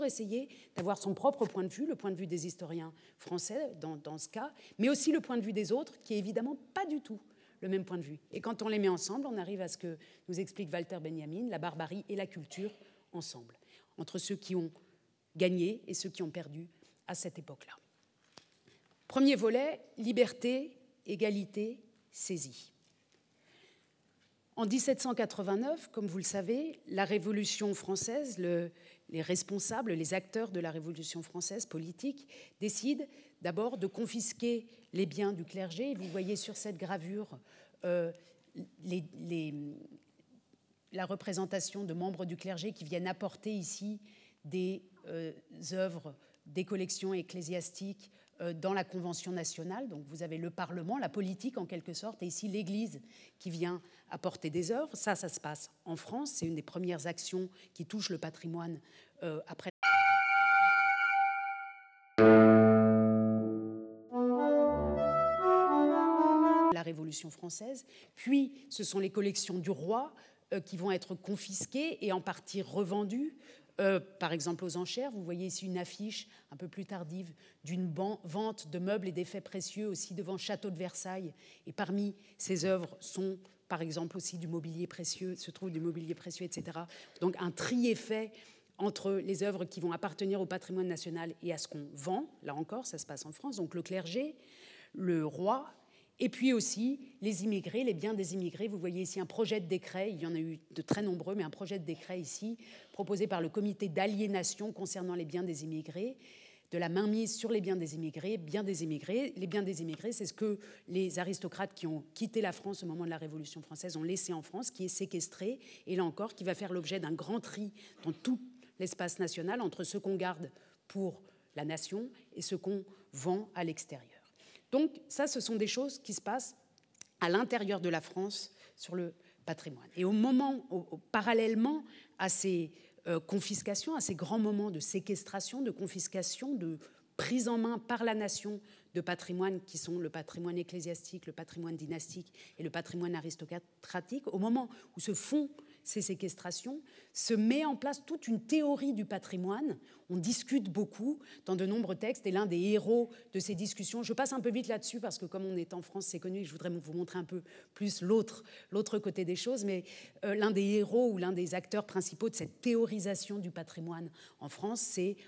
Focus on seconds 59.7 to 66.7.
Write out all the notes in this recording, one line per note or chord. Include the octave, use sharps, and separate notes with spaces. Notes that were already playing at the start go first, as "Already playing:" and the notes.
G5 F6 F#6 C#7 D7
A2
B3
D4
D2
E5
F#4
D4
E4
D#4
E4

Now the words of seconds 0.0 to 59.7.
essayer d'avoir son propre point de vue, le point de vue des historiens français dans, dans ce cas, mais aussi le point de vue des autres, qui est évidemment pas du tout le même point de vue. Et quand on les met ensemble, on arrive à ce que nous explique Walter Benjamin, la barbarie et la culture ensemble, entre ceux qui ont gagné et ceux qui ont perdu à cette époque-là. Premier volet, liberté, égalité, saisie. En 1789, comme vous le savez, la Révolution française, les responsables, les acteurs de la Révolution française politique décident d'abord de confisquer les biens du clergé. Vous voyez sur cette gravure euh, la représentation de membres du clergé qui viennent apporter ici des euh, œuvres, des collections ecclésiastiques dans la Convention nationale. Donc vous avez le Parlement, la politique en quelque sorte, et ici l'Église qui vient apporter des œuvres. Ça, ça se passe en France. C'est une des premières actions qui touchent le patrimoine euh, après